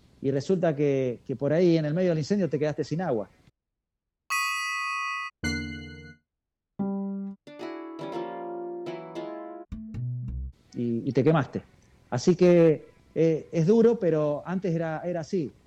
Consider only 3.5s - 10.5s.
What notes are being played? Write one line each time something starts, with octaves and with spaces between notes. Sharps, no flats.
C#6 D#6 B6 D#7
E2 D3 A#3 F#6 C7
G3
D4
E4 F#4 G#4
E3 G3 C#4
F3 G3 A#3 F4
E3 F#3 E4
G#3 E4 F4
A3
B2
C2